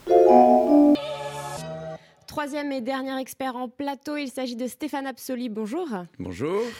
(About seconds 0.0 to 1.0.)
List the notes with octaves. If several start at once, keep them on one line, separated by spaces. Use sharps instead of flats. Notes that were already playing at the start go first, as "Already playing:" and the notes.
F4 F#4 A4 C5 D#5 F5
B3 D#5 F#5 G#5
E5
D4 D5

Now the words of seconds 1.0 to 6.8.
Troisième et dernier expert en plateau, il s'agit de Stéphane Absoli. Bonjour. Bonjour.